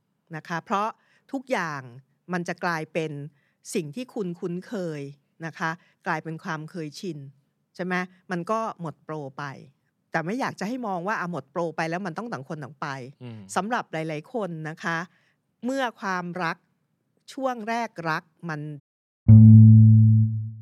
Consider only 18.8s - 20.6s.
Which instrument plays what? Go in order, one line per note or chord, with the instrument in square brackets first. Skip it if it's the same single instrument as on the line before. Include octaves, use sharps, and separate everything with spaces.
[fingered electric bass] A2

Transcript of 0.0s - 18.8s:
นะคะ เพราะทุกอย่างมันจะกลายเป็นสิ่งที่คุณคุ้นเคยนะคะกลายเป็นความเคยชินใช่ไหมมันก็หมดโปรไปแต่ไม่อยากจะให้มองว่าอะหมดโปรไปแล้วมันต้องต่างคนต่างไปอืมสำหรับหลาย ๆ คนนะคะเมื่อความรักช่วงแรกรักมัน